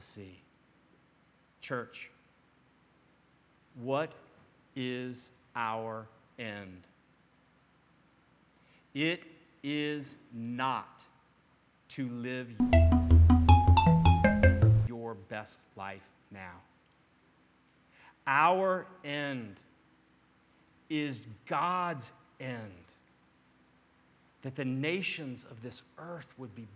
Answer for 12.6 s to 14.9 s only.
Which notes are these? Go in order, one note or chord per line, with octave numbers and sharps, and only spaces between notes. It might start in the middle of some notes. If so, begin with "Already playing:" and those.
Already playing: B3
E2 E5
B3
E2
B3
F2 G#5
F2
A5
E3
F2 G#5
G#3 C5
F2 C5
A2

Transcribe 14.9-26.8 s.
your best life now. Our end is God's end. That the nations of this earth would be